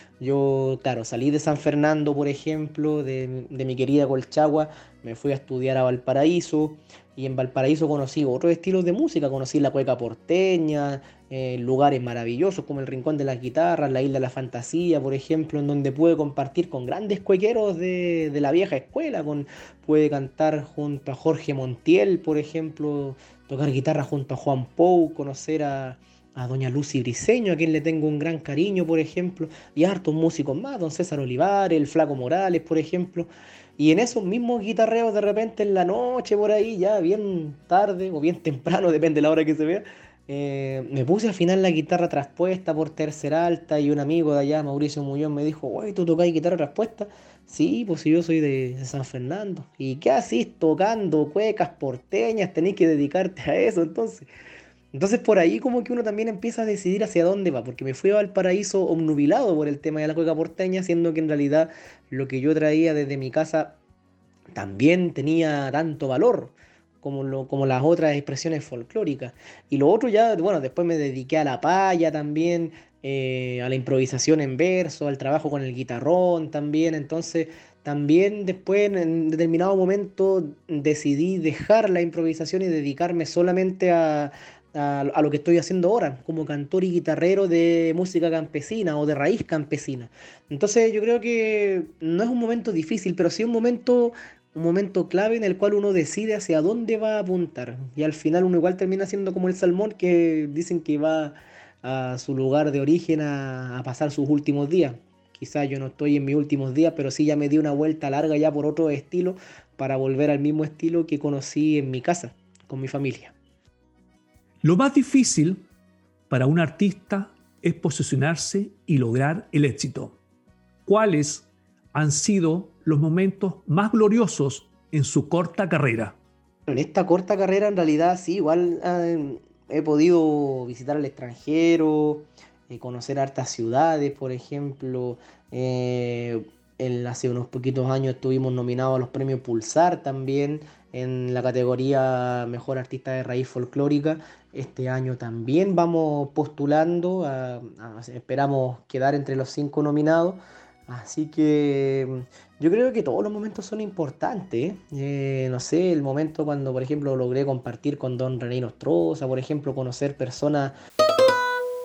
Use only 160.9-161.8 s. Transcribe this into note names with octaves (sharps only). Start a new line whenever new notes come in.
D#5
E5
C5
B4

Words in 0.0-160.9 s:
yo, claro, salí de San Fernando, por ejemplo, de, de mi querida Colchagua, me fui a estudiar a Valparaíso y en Valparaíso conocí otros estilos de música, conocí la cueca porteña, eh, lugares maravillosos como el Rincón de las Guitarras, la Isla de la Fantasía, por ejemplo, en donde pude compartir con grandes cuequeros de, de la vieja escuela, con, pude cantar junto a Jorge Montiel, por ejemplo, tocar guitarra junto a Juan Pou, conocer a, a doña Lucy Briseño, a quien le tengo un gran cariño, por ejemplo, y a hartos músicos más, don César Olivares, el Flaco Morales, por ejemplo. Y en esos mismos guitarreos de repente en la noche, por ahí, ya bien tarde o bien temprano, depende de la hora que se vea, eh, me puse a afinar la guitarra traspuesta por tercera alta y un amigo de allá, Mauricio Muñoz, me dijo, güey, ¿tú tocas guitarra traspuesta? Sí, pues yo soy de San Fernando. ¿Y qué haces tocando cuecas porteñas? Tenés que dedicarte a eso, entonces... Entonces por ahí como que uno también empieza a decidir hacia dónde va, porque me fui a Valparaíso obnubilado por el tema de la cueca porteña, siendo que en realidad lo que yo traía desde mi casa también tenía tanto valor como, lo, como las otras expresiones folclóricas. Y lo otro ya, bueno, después me dediqué a la paya también, eh, a la improvisación en verso, al trabajo con el guitarrón también, entonces también después en determinado momento decidí dejar la improvisación y dedicarme solamente a, a, lo que estoy haciendo ahora, como cantor y guitarrero de música campesina o de raíz campesina. Entonces yo creo que no es un momento difícil, pero sí un momento, un momento clave en el cual uno decide hacia dónde va a apuntar. Y al final uno igual termina siendo como el salmón que dicen que va a su lugar de origen a, a pasar sus últimos días. Quizás yo no estoy en mis últimos días, pero sí ya me di una vuelta larga ya por otro estilo para volver al mismo estilo que conocí en mi casa, con mi familia. Lo más difícil para un artista es posicionarse y lograr el éxito. ¿Cuáles han sido los momentos más gloriosos en su corta carrera? En esta corta carrera en realidad sí, igual eh, he podido visitar al extranjero, eh, conocer hartas ciudades, por ejemplo. Eh, hace unos poquitos años estuvimos nominados a los premios Pulsar también en la categoría Mejor Artista de Raíz Folclórica. Este año también vamos postulando, esperamos quedar entre los cinco nominados. Así que yo creo que todos los momentos son importantes. Eh, no sé, el momento cuando, por ejemplo, logré compartir con don René Nostroza, por ejemplo, conocer personas